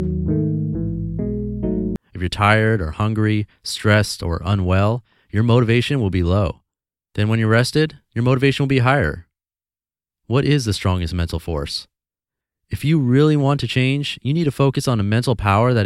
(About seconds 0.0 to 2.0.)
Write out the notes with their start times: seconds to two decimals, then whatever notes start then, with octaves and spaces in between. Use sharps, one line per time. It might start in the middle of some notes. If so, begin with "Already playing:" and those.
Already playing: D#2 D#3 F#3
0.26 G#2 D#3 A3
0.73 A1 G#2 E3
1.18 B1 B2 G#3
1.63 G#1 G#2 F#3 A3 D#4